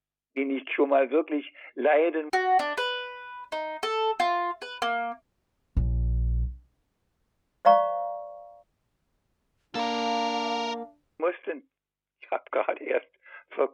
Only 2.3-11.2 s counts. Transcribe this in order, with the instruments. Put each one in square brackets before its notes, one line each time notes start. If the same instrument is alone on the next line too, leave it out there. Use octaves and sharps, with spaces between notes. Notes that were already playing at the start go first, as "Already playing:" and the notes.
[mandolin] F#4
D4
B4
D#4
A4
F4
B4
A#3
[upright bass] A#1
[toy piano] C5 D5 F5 A#5 C#6
[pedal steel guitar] A#3 [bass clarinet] D4 [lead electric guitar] A4 A#4 [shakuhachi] F5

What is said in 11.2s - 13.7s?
mussten. Ich habe gerade erst vor